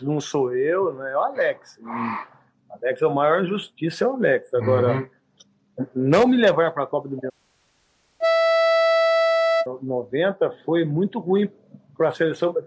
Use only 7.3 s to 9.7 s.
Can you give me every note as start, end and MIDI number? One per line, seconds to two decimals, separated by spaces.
8.23 9.60 76